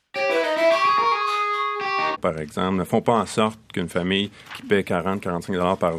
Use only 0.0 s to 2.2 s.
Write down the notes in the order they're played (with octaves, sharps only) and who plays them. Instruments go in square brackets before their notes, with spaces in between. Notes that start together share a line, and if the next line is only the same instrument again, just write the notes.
[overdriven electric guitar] G4 [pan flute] C#5
[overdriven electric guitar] E4 [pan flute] B4
[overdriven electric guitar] D#4 [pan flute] D#5
[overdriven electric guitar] E4 [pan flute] E5
[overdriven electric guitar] G4 [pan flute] C#6
[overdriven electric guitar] G#4
A#4
G#4
[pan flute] D#6
C#6
[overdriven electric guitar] G4
D#4